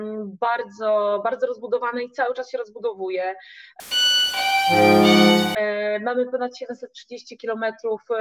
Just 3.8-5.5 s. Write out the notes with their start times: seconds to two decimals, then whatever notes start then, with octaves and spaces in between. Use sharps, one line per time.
3.91 F#6
4.35 G5
4.70 G#2 F3
5.02 F#5